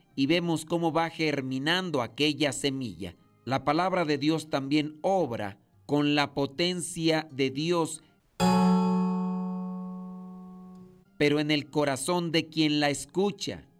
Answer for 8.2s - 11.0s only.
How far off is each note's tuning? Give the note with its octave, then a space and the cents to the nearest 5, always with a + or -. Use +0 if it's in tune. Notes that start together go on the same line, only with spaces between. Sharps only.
F#3 -10 A4 +15 G#5 +15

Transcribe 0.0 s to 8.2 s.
y vemos cómo va germinando aquella semilla. La palabra de Dios también obra con la potencia de Dios,